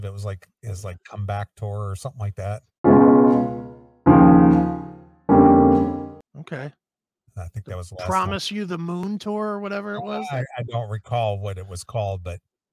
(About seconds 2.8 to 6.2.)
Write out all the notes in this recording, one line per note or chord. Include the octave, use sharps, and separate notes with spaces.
C#2 B2 G#3 C#4 F4
D#2 C#3 F3
F2 D3 G3 A#3 C#4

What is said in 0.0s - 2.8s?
It was like his like comeback tour or something like that.